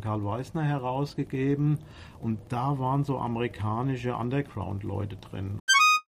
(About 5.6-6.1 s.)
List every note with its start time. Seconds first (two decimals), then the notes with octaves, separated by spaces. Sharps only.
5.69 G6
5.74 C#6
5.79 D#6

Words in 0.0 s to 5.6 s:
Karl Weisner herausgegeben. Und da waren so amerikanische Underground-Leute drin.